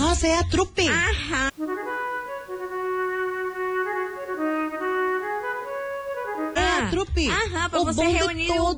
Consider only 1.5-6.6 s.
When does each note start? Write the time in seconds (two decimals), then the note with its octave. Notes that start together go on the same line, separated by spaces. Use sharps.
1.58 D#4
1.67 F#4
1.76 G#4
1.85 B4
2.27 C#5
2.48 F#4
2.58 F#4
2.69 F#4
3.53 F#4
3.85 G#4
3.94 F#4
4.15 C#5
4.27 F#4
4.36 D#4
4.72 D#4
4.79 F#4
5.21 G#4
5.42 B4
5.56 B4
5.64 C#5
6.05 C#5
6.16 B4
6.26 G#4
6.36 D#4